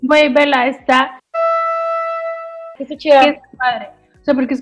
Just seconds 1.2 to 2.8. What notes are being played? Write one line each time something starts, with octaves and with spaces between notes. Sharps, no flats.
E5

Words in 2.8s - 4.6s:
Está chida. es padre. O sea, porque es